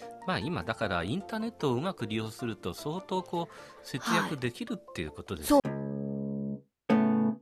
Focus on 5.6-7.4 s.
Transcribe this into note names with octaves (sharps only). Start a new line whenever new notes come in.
C#2
A2 C#3 A3 B3